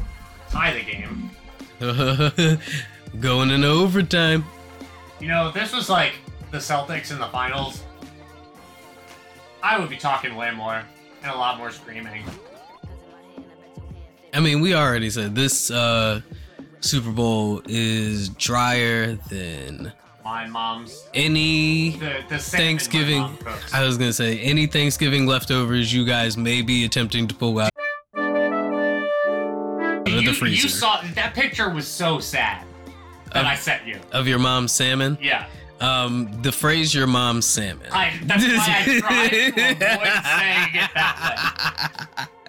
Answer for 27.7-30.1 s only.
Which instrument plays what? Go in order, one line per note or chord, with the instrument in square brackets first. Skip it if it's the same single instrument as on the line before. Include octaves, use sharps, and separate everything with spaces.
[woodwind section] D5
[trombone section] G#3 B3 D4 [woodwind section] D5
[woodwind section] D5
E5
D5
[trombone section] G#3 D4 F#4 A4
[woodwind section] E4